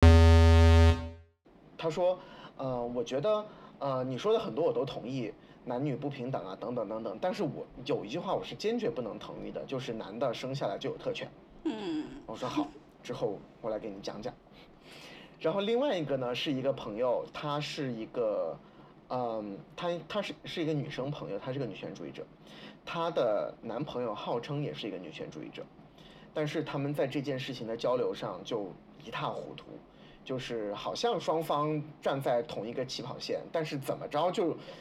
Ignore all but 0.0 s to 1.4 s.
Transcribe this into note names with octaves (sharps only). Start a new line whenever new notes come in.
E2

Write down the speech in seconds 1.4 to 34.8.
他说，呃，我觉得，呃，你说的很多我都同意，男女不平等啊，等等等等，但是我有一句话我是坚决不能同意的，就是男的生下来就有特权。嗯我说好，之后我来给你讲讲。然后另外一个呢，是一个朋友，他是一个，嗯，她她是是一个女生朋友，她是个女权主义者，她的男朋友号称也是一个女权主义者，但是他们在这件事情的交流上就一塌糊涂，就是好像双方站在同一个起跑线，但是怎么着就